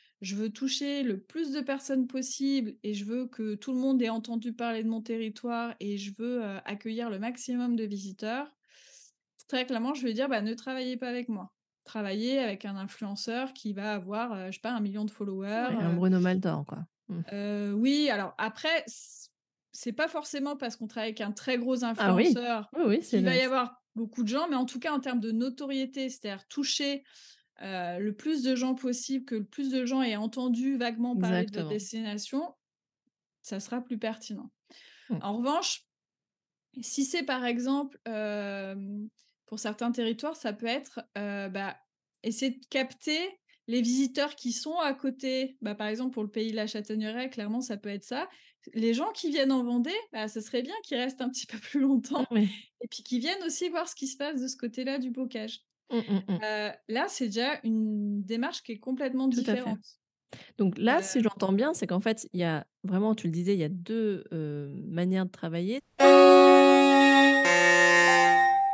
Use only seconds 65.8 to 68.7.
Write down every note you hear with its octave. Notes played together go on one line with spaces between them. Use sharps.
C#4 F#4 C#5 D#6
A#6
F3
G5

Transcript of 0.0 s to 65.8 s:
je veux toucher le plus de personnes possible et je veux que tout le monde ait entendu parler de mon territoire et je veux euh, accueillir le maximum de visiteurs, très clairement, je vais dire, bah, ne travaillez pas avec moi. Travaillez avec un influenceur qui va avoir, je euh, je sais pas, un million de followers. un euh, Bruno Maldor, quoi. Mmh. oui, alors après, c'est pas forcément parce qu'on travaille avec un très gros ah influenceur qu'il va y avoir beaucoup de gens, mais en tout cas en termes de notoriété, c'est-à-dire toucher euh, le plus de gens possible, que le plus de gens aient entendu vaguement parler de destination, ça sera plus pertinent. Mmh. En revanche, si c'est par exemple, euh, pour certains territoires, ça peut être euh, bah, essayer de capter les visiteurs qui sont à côté, bah, par exemple pour le pays de la Châtaigneraie, clairement ça peut être ça. Les gens qui viennent en Vendée, bah, ce serait bien qu'ils restent un petit peu plus longtemps et puis qu'ils viennent aussi voir ce qui se passe de ce côté-là du bocage. Mmh, mmh, mmh. Euh, là, c'est déjà une démarche qui est complètement différente. Donc là, si euh j'entends bien, c'est qu'en fait, il y a vraiment, tu le disais, il y a deux euh, manières de travailler.